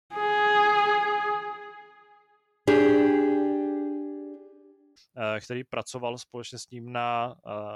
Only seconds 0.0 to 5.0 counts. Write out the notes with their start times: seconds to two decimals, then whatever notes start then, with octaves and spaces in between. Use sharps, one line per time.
0.15 G#4
2.67 D4 G4 G#4